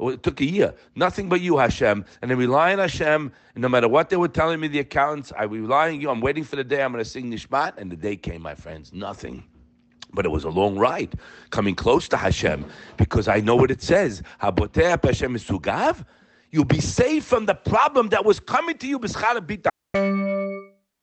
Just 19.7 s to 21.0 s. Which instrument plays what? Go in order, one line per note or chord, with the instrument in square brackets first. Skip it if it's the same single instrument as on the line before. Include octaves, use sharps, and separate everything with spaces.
[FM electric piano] G3 D5 C#7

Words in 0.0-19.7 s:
It took a year. Nothing but you, Hashem. And I rely on Hashem. And no matter what they were telling me, the accountants, I rely on you. I'm waiting for the day I'm going to sing Nishmat. And the day came, my friends. Nothing. But it was a long ride coming close to Hashem because I know what it says. You'll be safe from the problem that was coming to you.